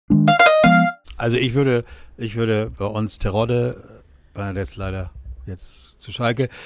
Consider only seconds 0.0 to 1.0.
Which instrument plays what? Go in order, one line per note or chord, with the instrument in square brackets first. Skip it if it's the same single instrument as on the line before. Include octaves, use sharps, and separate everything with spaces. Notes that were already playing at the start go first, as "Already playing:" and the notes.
[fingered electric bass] D#3 G#3 D4
[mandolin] F5
F5
D#5
[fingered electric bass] F3 G#3 B3 [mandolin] F5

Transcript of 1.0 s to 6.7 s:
Also ich würde, ich würde bei uns Terodde, äh, der ist leider jetzt zu Schalke,